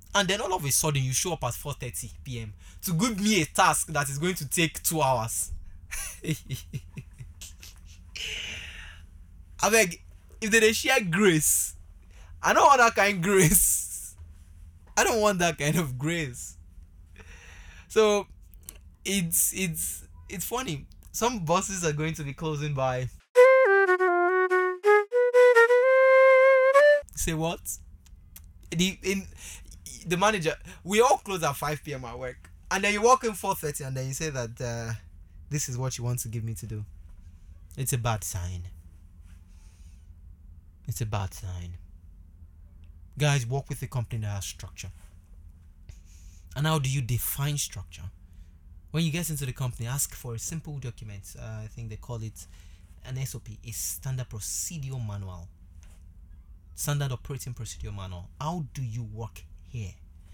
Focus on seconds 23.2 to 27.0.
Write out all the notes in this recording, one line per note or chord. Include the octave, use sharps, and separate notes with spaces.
B4
C5
G4
F#4
F#4
F4
F#4
F#4
G#4
B4
B4
A#4
B4
C5
C#5
D5